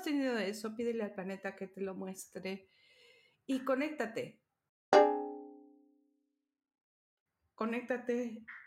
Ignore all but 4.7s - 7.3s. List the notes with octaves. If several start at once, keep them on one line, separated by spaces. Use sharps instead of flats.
C4 D4 G#4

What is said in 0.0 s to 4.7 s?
tenido eso, pídele al planeta que te lo muestre y conéctate,